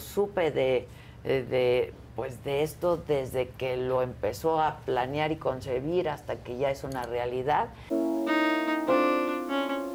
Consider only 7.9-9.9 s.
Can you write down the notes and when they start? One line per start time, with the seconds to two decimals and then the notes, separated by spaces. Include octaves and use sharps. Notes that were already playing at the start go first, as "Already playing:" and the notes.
Already playing: A#3 C#4 E4
8.27 D#4
8.88 C4 D4 F4 A4 D5
9.49 C#4